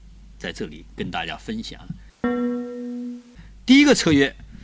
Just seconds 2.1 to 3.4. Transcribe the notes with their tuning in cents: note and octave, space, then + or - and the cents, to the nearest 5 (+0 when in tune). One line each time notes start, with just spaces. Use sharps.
B3 -25